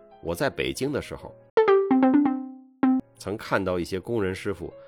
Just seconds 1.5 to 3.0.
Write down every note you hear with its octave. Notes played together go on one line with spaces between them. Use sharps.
A4
G4
C4
C4
D4
C4
C4